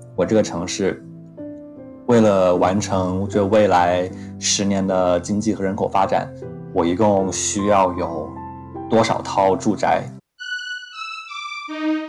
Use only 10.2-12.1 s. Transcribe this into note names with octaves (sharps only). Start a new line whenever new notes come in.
F#6
E6
D6
D#4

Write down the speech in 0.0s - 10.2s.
我这个城市为了完成这未来十年的经济和人口发展，我一共需要有多少套住宅，